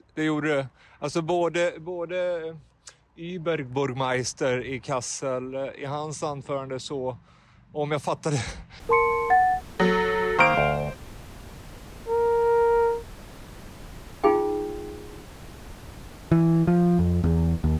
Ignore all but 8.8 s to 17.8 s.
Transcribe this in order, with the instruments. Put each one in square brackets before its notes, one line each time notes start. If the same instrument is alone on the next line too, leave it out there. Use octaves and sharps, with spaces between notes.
[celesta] A#4 A5 C6 C#7
F#5 A6
[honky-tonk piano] F#3 [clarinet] A4
[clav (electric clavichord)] D#3 A#3 [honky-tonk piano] C5 D7 [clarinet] F5
[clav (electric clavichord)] D2
[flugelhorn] A#4
[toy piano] D#4 F4 G#4 G5
[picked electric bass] E3
F3
F2
E2
D#2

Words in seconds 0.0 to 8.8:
Det gjorde det. Alltså både, både Überburgmeister i Kassel, i hans anförande så, om jag fattade,